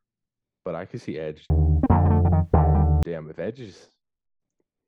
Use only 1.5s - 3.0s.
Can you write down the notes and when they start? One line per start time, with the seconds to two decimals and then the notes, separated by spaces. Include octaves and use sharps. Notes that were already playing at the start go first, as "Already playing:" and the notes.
Already playing: D#2 D3
1.83 C4
1.90 F2 A#3
1.93 D3
2.05 G3
2.10 A3
2.25 D3
2.32 D#3
2.53 D#2 F3
2.57 D3
2.75 G3